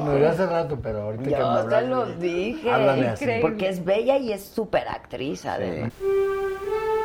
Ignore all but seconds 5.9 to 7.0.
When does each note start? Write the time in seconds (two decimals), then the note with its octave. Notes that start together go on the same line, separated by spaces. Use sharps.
6.00 G4
6.67 A4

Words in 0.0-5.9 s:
Bueno, ya hace rato, pero ahorita que me Yo se hablaste, los dije. Háblame así. Increíble. Porque es bella y es súper actriz, además.